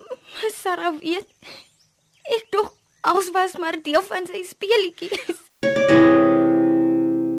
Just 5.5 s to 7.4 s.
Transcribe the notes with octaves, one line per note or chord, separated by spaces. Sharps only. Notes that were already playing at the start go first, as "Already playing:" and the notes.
C#5
D5
C3 E3 G#3 C#5 D#5